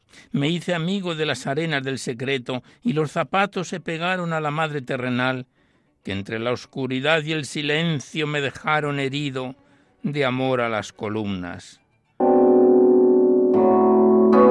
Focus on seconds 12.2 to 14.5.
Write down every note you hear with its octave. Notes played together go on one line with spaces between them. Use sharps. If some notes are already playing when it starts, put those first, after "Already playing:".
Already playing: B2 G#3 C4 D4
A2 F#3
B3 C#4